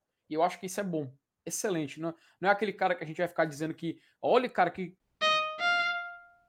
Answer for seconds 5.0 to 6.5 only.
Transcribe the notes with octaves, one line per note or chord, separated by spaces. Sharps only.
D#5
F5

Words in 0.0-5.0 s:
E eu acho que isso é bom, excelente. Não, não é aquele cara que a gente vai ficar dizendo que, olha, cara, que,